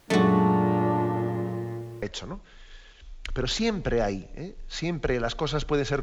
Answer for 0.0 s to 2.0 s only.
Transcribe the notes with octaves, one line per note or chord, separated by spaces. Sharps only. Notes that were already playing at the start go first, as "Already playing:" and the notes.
F#2 A#2 G#3 A3 D4 F#4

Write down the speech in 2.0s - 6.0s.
hecho. ¿no? Pero siempre hay, ¿eh? siempre las cosas pueden ser